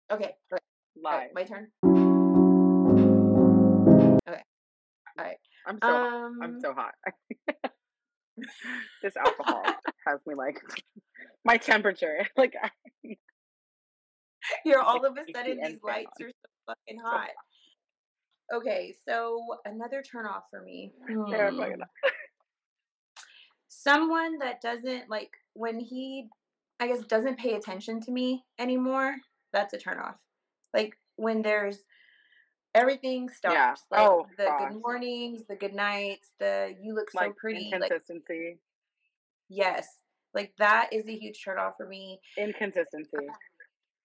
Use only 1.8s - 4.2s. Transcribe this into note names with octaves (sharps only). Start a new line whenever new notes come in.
F#3 C#4 E4
F#3 C#4 E4
G#2 F#3 C4
G#2 F#3 C4
C3 E3 G#3 D#4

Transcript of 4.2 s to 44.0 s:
Okay. All right. I'm so Um, I'm so hot. this alcohol has me like my temperature. Like I, You're all of a sudden these lights on. are so fucking hot. Okay, so another turn off for me. Yeah, I'm like, Hmm. Someone that doesn't like when he I guess doesn't pay attention to me anymore, that's a turn off. Like when there's everything Yeah. stops. Like Oh, the gosh. good mornings, the good nights, the you look so like pretty. Like inconsistency. yes. Like that is a huge turn off for me. Inconsistency.